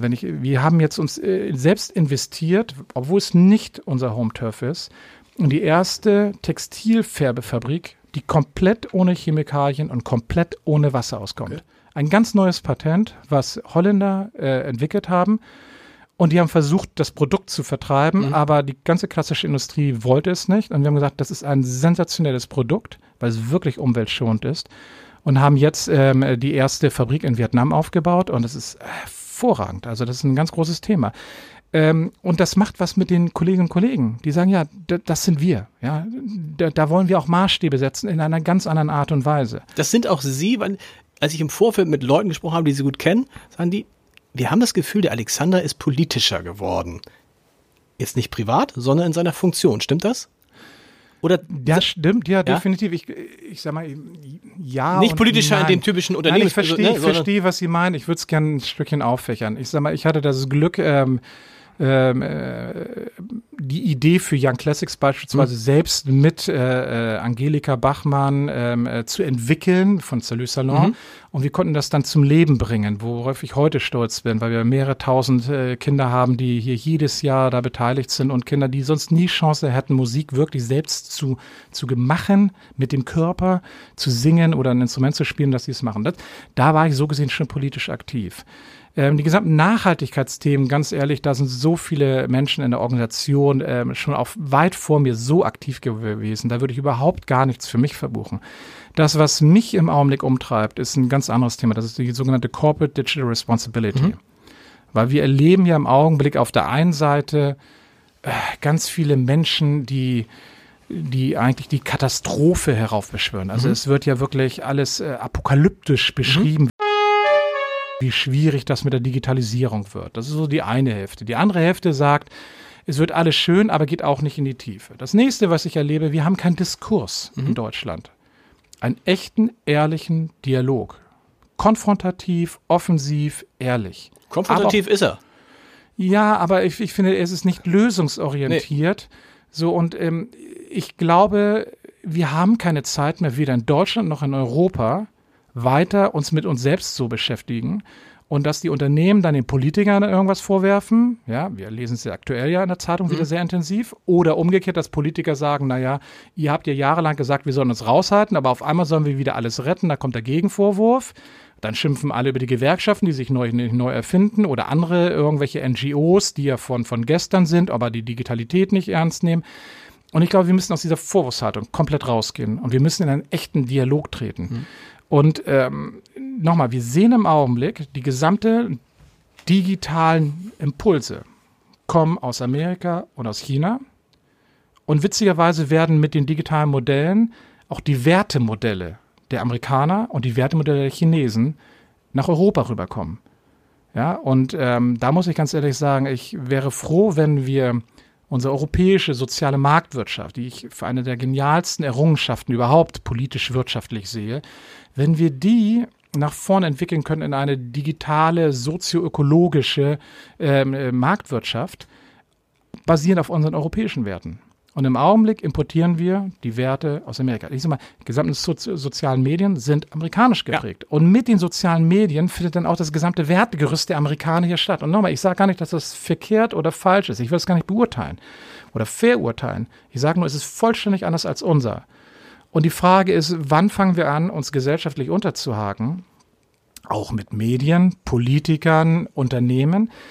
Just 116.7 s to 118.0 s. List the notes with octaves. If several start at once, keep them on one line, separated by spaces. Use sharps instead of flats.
G#4
D5
C#5